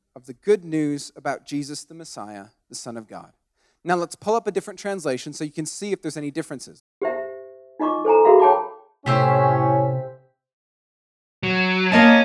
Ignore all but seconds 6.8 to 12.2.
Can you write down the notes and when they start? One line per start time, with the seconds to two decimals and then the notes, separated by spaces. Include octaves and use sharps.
7.02 G4 C5 E5
7.80 D#4 F4 D#5 C#6 D6
8.05 A4 C5 G#5 A#5
8.24 F#4 G#4 A#4 E5 F5 B5
8.40 C#5 G5 A5 B5 D6
9.06 A2 C3 C#4 G4 C5 E5
11.43 F#3
11.92 A#3 C#4 D#5 A5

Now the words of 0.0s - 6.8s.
of the good news about Jesus the Messiah, the Son of God. Now let's pull up a different translation so you can see if there's any differences.